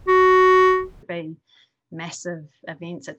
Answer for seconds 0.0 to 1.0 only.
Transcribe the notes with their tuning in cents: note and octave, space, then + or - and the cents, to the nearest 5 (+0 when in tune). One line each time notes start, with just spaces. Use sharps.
F#4 +10